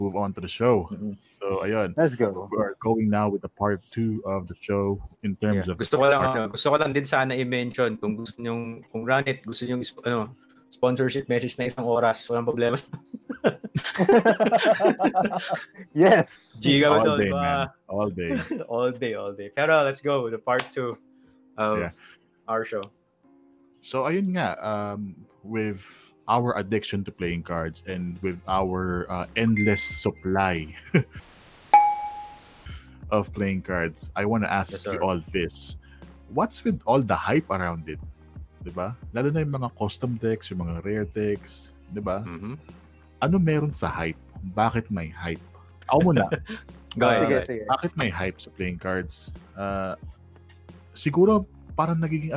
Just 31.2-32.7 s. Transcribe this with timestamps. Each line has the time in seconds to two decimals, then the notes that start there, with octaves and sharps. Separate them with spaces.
31.74 G#5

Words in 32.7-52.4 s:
of playing cards, I want to ask Yes, you all this. What's with all the hype around it? 'Di ba? Lalo na yung mga custom decks, yung mga rare decks, 'di ba? Mhm. Ano meron sa hype? Bakit may hype? Ako muna. Go Ah. Sige, sige. Bakit may hype sa playing cards? Uh, siguro parang nagiging